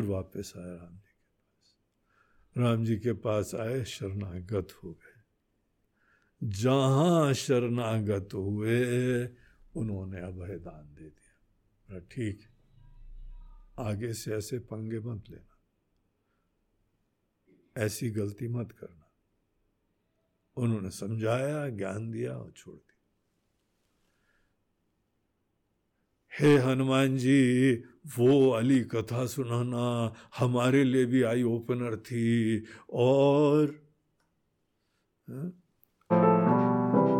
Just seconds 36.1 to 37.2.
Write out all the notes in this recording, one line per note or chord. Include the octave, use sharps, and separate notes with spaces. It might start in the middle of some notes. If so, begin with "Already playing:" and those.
Already playing: A2 F3 A3
A4
B2 G3
C3 E3 G3 B4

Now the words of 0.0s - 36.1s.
वापस आए राम जी के पास। राम जी के पास आए, शरणागत हो गए। जहाँ शरणागत हुए उन्होंने अभय दान दे दिया। ठीक आगे से ऐसे पंगे मत लेना। ऐसी गलती मत करना। उन्होंने समझाया ज्ञान दिया और छोड़ दिया। हे हनुमान जी वो अली कथा सुनाना हमारे लिए भी आई ओपनर थी और हाँ,